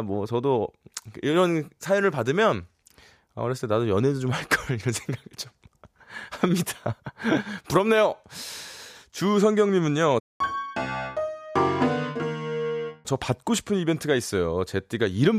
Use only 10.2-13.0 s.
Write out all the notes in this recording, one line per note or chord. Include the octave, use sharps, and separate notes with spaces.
C#6 G6
C2
D#5
F#2 C#3 E4 G4 A#4 D6
D3 D#3 B3
D#3 A#3